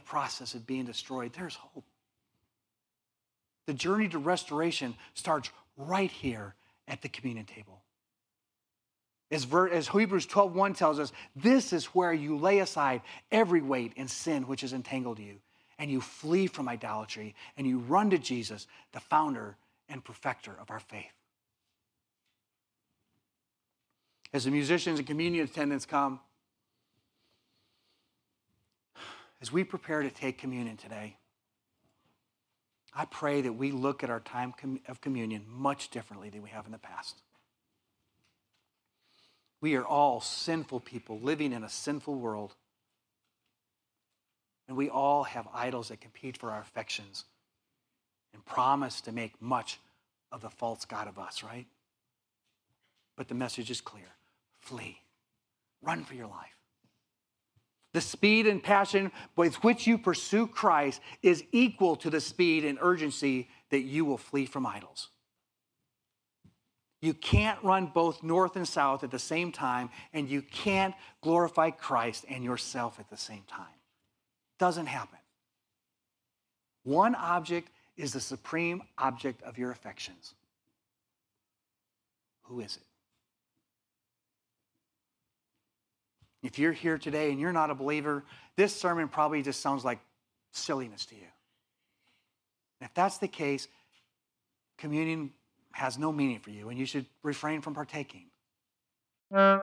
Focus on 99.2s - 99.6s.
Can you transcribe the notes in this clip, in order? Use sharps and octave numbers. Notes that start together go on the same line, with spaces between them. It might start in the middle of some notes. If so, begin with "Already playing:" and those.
G3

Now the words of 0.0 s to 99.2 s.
process of being destroyed, there's hope. The journey to restoration starts right here at the communion table. As, as Hebrews 12:1 tells us, this is where you lay aside every weight and sin which has entangled you and you flee from idolatry and you run to Jesus, the founder and perfecter of our faith. As the musicians and communion attendants come, as we prepare to take communion today, I pray that we look at our time of communion much differently than we have in the past. We are all sinful people living in a sinful world. And we all have idols that compete for our affections and promise to make much of the false God of us, right? But the message is clear flee, run for your life. The speed and passion with which you pursue Christ is equal to the speed and urgency that you will flee from idols. You can't run both north and south at the same time, and you can't glorify Christ and yourself at the same time. Doesn't happen. One object is the supreme object of your affections. Who is it? If you're here today and you're not a believer, this sermon probably just sounds like silliness to you. If that's the case, communion has no meaning for you and you should refrain from partaking.